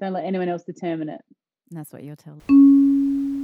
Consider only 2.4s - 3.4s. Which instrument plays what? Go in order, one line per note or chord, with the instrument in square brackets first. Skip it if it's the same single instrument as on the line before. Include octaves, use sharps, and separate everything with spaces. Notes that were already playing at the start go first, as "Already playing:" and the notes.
[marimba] C#4